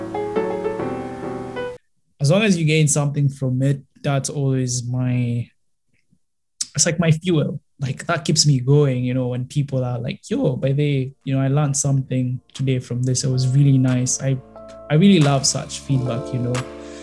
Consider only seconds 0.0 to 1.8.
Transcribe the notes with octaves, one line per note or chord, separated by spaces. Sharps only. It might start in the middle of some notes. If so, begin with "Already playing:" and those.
Already playing: A1 A2 F#3
G#4
A1 A2 F#3 A4
G#4
A4
E2 B2 G3 C4
E2 B2 G3 C4
B4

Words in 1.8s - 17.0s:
as long as you gain something from it, that's always my it's like my fuel. Like that keeps me going, you know, when people are like, yo, by the you know, I learned something today from this. It was really nice. I I really love such feedback, you know.